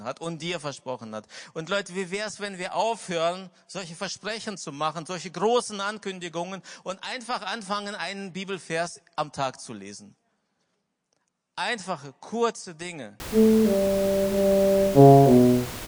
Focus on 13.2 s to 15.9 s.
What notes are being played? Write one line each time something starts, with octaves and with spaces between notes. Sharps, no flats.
A3
G3
G3
C#3
B2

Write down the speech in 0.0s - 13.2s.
hat und dir versprochen hat. Und Leute, wie wäre es, wenn wir aufhören, solche Versprechen zu machen, solche großen Ankündigungen und einfach anfangen, einen Bibelvers am Tag zu lesen? Einfache, kurze Dinge.